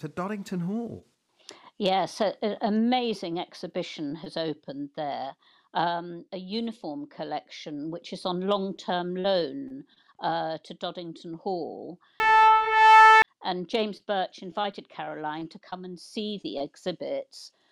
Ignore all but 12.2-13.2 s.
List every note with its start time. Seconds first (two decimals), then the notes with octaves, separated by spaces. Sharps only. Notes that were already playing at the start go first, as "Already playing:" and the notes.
Already playing: A4
12.65 A4